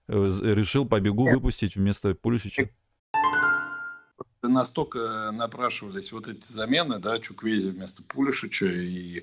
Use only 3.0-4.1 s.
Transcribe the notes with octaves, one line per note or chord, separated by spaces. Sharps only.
A5
C6
F#6
F6